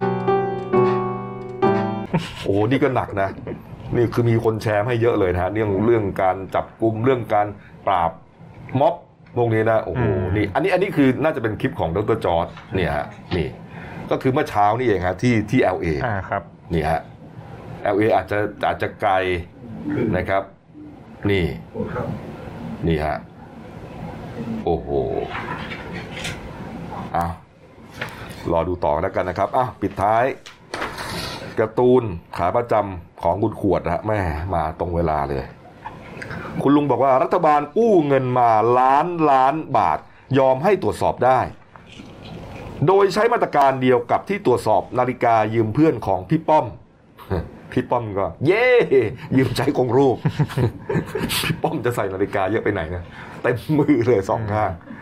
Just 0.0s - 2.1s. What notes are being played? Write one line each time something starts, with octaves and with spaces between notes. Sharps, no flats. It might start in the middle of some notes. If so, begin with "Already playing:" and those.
Already playing: B2 F#3 G4
G4
B2 G3 F#4
A2 G3 G4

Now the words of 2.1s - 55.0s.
โอ้นี่ก็หนักนะนี่คือมีคนแชร์ให้เยอะเลยนะฮะเรื่องเรื่องการจับกลุ่มเรื่องการปราบม็อบพวกนี้นะโอ้โหนี่อันนี้อันนี้คือน่าจะเป็นคลิปของดรจอร์ดเนี่ยฮะนี่ก็คือเมื่อเช้านี่เองฮะที่ที่เอลเออ่าครับนี่ฮะเอลเออาจจะอาจจะไกลนะครับนี่นี่ฮะโอ้โหอะรอดูต่อแล้วกันนะครับอะปิดท้ายการ์ตูนขาประจำของคุณขวดนะแม่มาตรงเวลาเลยคุณลุงบอกว่ารัฐบาลกู้เงินมาล้านล้านบาทยอมให้ตรวจสอบได้โดยใช้มาตรการเดียวกับที่ตรวจสอบนาฬิกายืมเพื่อนของพี่ป้อมพี่ป้อมก็ เย่ยืมใช้คงรูปพี่ป้อมจะใส่นาฬิกาเยอะไปไหนนะเต็มมือเลยสองข้าง